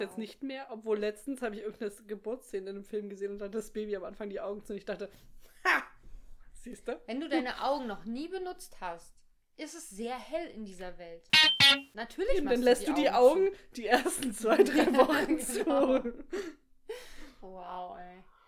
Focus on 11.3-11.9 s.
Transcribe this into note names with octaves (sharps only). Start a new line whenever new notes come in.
D#4
C#4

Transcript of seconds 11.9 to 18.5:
Natürlich Dann machst lässt du die Augen die ersten zwei, drei Wochen genau. zu. Wow, ey.